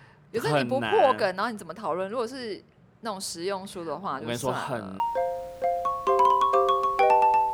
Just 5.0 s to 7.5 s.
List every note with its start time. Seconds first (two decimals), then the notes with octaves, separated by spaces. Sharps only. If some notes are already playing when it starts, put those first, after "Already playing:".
Already playing: A#5
5.15 C5 F5
5.62 C5 F5
5.85 C#6
6.07 G4 C5 F5 C6
6.19 B5
6.25 C6
6.30 B5
6.41 C#6
6.53 G4 C5 F5 D6
6.69 C#6
6.83 C#6
6.98 G4 B4 D#5 G5
7.10 A5
7.22 A5
7.34 A5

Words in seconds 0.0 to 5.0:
有时候你不破梗，然后你怎么讨论？如果是那种实用书的话，我跟你说很。